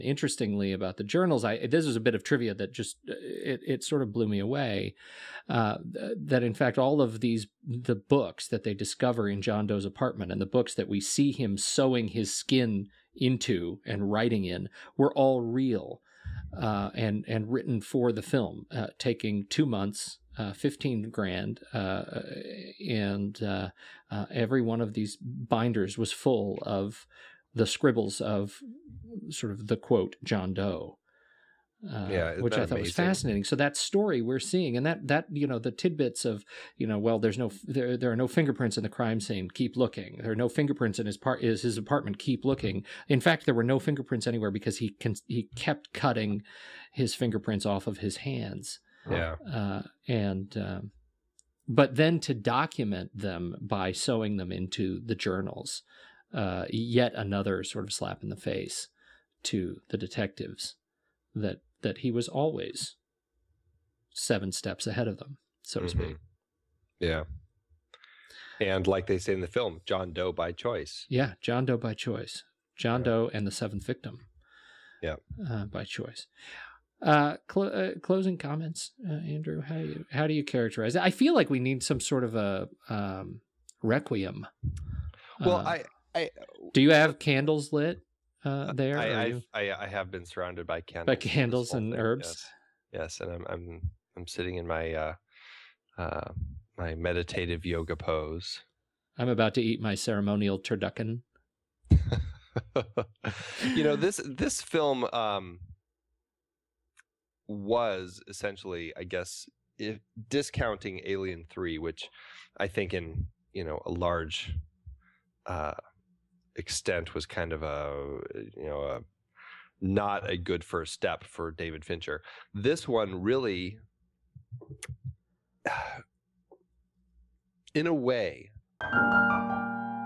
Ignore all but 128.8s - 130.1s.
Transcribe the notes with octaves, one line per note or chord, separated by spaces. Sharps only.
G6
A#2 G3 F6
F6
D6
G5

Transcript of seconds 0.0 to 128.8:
Interestingly, about the journals, I this is a bit of trivia that just it it sort of blew me away. Uh, that in fact all of these the books that they discover in John Doe's apartment and the books that we see him sewing his skin into and writing in were all real uh, and and written for the film, uh, taking two months, uh, fifteen grand, uh, and uh, uh, every one of these binders was full of the scribbles of sort of the quote John Doe. Uh, Yeah, which I thought was fascinating. So that story we're seeing, and that that you know the tidbits of you know, well, there's no there there are no fingerprints in the crime scene. Keep looking. There are no fingerprints in his part is his apartment. Keep looking. In fact, there were no fingerprints anywhere because he can he kept cutting his fingerprints off of his hands. Yeah. Uh, and um, but then to document them by sewing them into the journals, uh, yet another sort of slap in the face to the detectives that that he was always seven steps ahead of them, so to Mhm. speak. Yeah. And like they say in the film, John Doe by choice. Yeah, John Doe by choice. John Yeah. Doe and the seventh victim. Yeah. uh, by choice. Uh, cl- uh, closing comments, uh, Andrew. How do you how do you characterize it? I feel like we need some sort of a um, requiem. Well, Uh, I, I, do you have candles lit uh, there? I, I've- I, I have been surrounded by candles. by candles and thing, herbs. Yes. Yes, and I'm, I'm, I'm sitting in my, uh, uh, my meditative yoga pose. I'm about to eat my ceremonial turducken. you know this this film um was essentially i guess if discounting alien 3 which i think in you know a large uh extent was kind of a you know a not a good first step for david fincher. This one really in a way